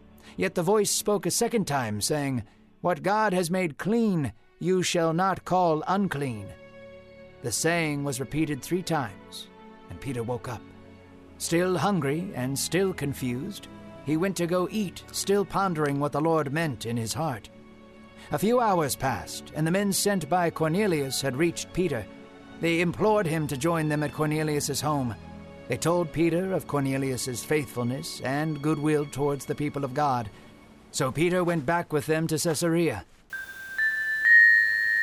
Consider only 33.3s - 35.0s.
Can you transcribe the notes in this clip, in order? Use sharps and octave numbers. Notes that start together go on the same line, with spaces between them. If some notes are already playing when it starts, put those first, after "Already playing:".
G6
A6
A#6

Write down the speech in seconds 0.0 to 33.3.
Yet the voice spoke a second time, saying, What God has made clean, you shall not call unclean. The saying was repeated three times, and Peter woke up. Still hungry and still confused, he went to go eat, still pondering what the Lord meant in his heart. A few hours passed, and the men sent by Cornelius had reached Peter they implored him to join them at Cornelius's home. They told Peter of Cornelius's faithfulness and goodwill towards the people of God. So Peter went back with them to Caesarea.